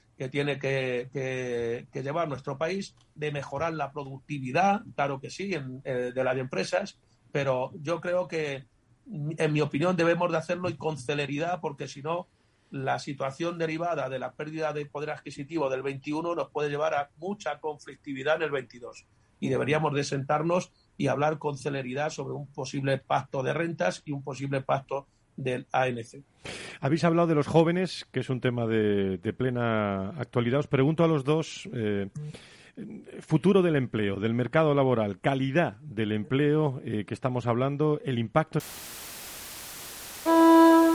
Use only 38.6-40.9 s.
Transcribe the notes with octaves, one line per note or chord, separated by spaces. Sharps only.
E4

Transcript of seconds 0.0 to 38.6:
que tiene que, llevar nuestro país, de mejorar la productividad, claro que sí, en, eh, de las empresas, pero yo creo que, en mi opinión, debemos de hacerlo y con celeridad, porque si no, la situación derivada de la pérdida de poder adquisitivo del 21 nos puede llevar a mucha conflictividad en el 22. Y deberíamos de sentarnos y hablar con celeridad sobre un posible pacto de rentas y un posible pacto del ANC. Habéis hablado de los jóvenes, que es un tema de, plena actualidad. Os pregunto a los dos. Eh, futuro del empleo, del mercado laboral, calidad del empleo eh, que estamos hablando, el impacto,